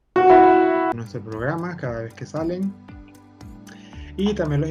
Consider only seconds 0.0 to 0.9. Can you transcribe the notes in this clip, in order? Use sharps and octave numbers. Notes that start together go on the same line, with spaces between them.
F#4
E4